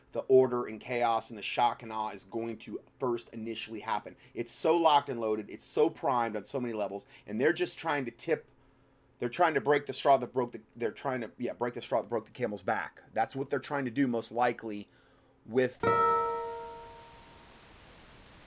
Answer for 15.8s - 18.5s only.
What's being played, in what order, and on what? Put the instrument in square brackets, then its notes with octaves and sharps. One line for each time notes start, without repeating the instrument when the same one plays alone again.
[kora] A#4 E5